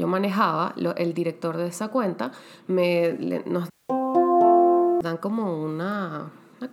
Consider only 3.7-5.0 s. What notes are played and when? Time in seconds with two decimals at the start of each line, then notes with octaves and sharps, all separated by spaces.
3.89 C4
4.15 F4
4.41 A3